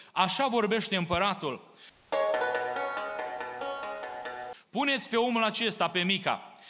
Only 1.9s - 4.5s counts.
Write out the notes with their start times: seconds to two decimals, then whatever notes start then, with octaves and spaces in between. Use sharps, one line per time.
2.12 G#3 C#5
2.34 B2
2.41 B4
2.55 B2
2.76 C#4
2.97 G#3
3.19 B2
3.40 B2
3.61 C#4
3.83 G#3
4.03 B2
4.25 B2